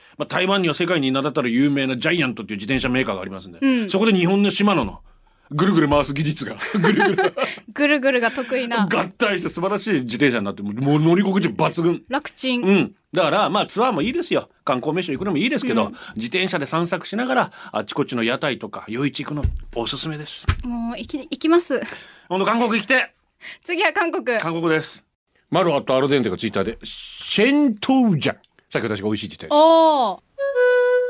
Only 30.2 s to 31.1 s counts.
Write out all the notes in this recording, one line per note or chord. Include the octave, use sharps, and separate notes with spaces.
C#5
B4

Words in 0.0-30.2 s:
まあ、台湾には世界に名だたる有名なジャイアントっていう自転車メーカーがありますんで、うんそこで日本の島野のぐるぐる回す技術が ぐるぐるぐるぐるが得意な。合体して素晴らしい自転車になってもう乗り心地抜群。楽ちん。うん。だから、まあツアーもいいですよ。観光名所行くのもいいですけど、うん自転車で散策しながら、あっちこっちの屋台とか夜市行くのおすすめです。もう、行き、行きます。今度韓国行きて次は韓国。韓国です。マルアットアルデンテがツイッターで、シェントゥージャン。さっき私が美味しいって言ったやつ。